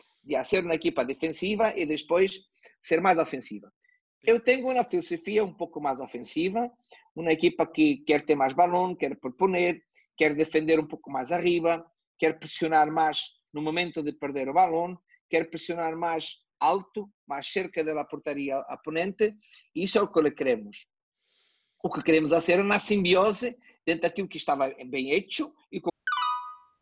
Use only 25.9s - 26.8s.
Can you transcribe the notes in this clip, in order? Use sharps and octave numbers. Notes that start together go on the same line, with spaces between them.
B5 D6 D#6 F#6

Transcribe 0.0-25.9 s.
de hacer una equipa defensiva y después ser más ofensiva. Yo tengo una filosofía un poco más ofensiva, una equipa que quer ter mais balão, quer proponer, quer defender um pouco mais arriba, quer pressionar mais no momento de perder o balão, quer pressionar mais alto, mais cerca da portaria oponente, e isso é o que queremos. O que queremos fazer é uma simbiose dentro daquilo que estava bem feito e com